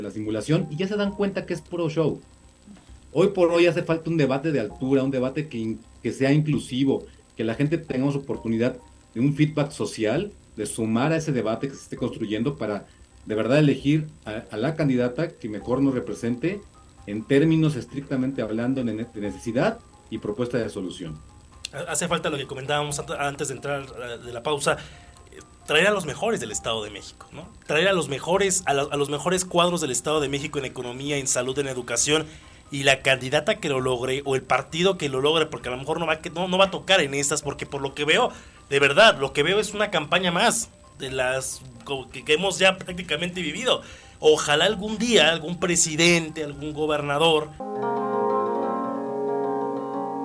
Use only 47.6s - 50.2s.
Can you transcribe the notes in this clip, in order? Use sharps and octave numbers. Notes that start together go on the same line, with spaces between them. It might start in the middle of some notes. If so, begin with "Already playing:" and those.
Already playing: G#3 C4
C3
A#3
G#3 C4
A#3
A#2
C4
A#2
A#3
C#4
G3 C4
C#3
G#4
C#3
C#3 A#3
C4
G#3
A#3
C#3 C4
G3 C#4